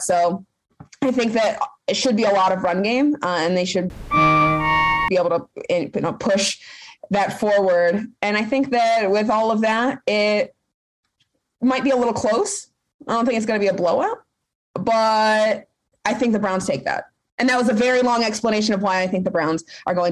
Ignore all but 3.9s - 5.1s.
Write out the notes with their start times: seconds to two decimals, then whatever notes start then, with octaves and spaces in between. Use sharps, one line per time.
4.13 D#3 D6
4.61 A#5 C#6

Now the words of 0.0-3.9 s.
So I think that it should be a lot of run game, uh, and they should